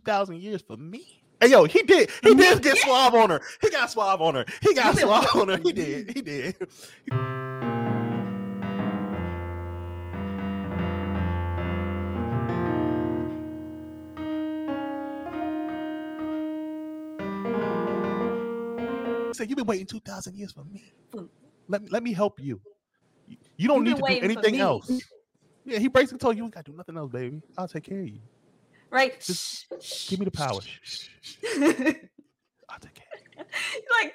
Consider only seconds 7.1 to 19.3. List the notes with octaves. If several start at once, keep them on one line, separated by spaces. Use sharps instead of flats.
C3
A#2
G#2
G2
G2
G#2
G2
F2
G2
G2
G2
F2
G2
G2
F2
F2
G2
A#2
C3
F3
D#4
D#4
C#4
F4
D#4
F4
D#4
D#4
G3
A#3
G#3
G3
F3
G3
F3
G3
A#3
A#3
C4
A#3